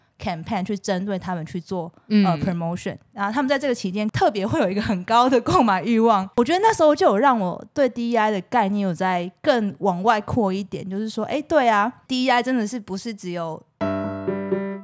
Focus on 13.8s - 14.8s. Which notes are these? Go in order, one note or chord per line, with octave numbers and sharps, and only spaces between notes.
G2 E5
G2
G3
G3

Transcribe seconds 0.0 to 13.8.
Campaign 去针对他们去做呃 promotion，然后他们在这个期间特别会有一个很高的购买欲望。我觉得那时候就有让我对 DEI 的概念有在更往外扩一点，就是说，哎，对啊，DEI 真的是不是只有